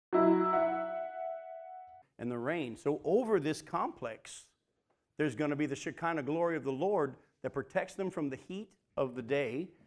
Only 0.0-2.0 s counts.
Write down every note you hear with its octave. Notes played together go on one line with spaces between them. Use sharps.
F#3 E4
E5 F#5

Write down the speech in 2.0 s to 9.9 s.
and the rain. So, over this complex, there's going to be the Shekinah glory of the Lord that protects them from the heat of the day.